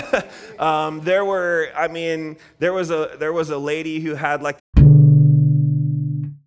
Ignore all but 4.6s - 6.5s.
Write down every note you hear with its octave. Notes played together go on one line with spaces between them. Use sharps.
B2 D3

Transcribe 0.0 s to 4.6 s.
um, there were, I mean, there was a there was a lady who had like